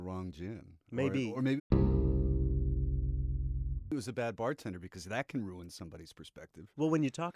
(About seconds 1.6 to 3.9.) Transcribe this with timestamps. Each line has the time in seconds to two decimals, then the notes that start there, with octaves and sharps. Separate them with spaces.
1.72 F#1 C2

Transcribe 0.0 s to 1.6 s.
wrong gin. Or- Maybe. or, maybe